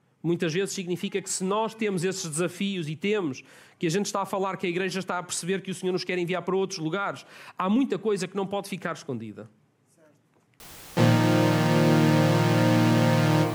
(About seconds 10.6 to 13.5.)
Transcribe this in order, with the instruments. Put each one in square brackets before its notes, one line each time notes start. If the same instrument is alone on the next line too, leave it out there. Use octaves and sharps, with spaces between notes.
[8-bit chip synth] A#2 D#3 F3